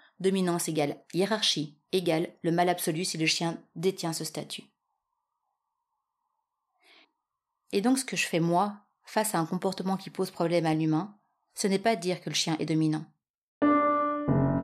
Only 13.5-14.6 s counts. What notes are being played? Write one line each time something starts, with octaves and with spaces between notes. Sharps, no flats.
D4
F#1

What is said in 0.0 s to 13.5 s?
dominance égale hiérarchie égale le mal absolu si le chien détient ce statut. Et donc ce que je fais moi, face à un comportement qui pose problème à l'humain, ce n'est pas dire que le chien est dominant.